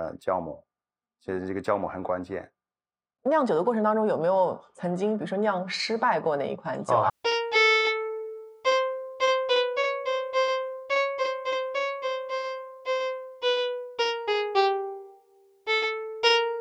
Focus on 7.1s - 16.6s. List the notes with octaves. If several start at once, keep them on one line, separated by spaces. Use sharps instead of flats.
A#4
A4
C5
C5
B4
C#5
C5
C5
C#5
C5
C5
C#5
C5
C5
C5
B4
A#4
G#4
G4
A4
A#4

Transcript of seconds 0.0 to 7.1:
酵母，其实这个酵母很关键。酿酒的过程当中，有没有曾经，比如说酿失败过那一款酒哦，啊？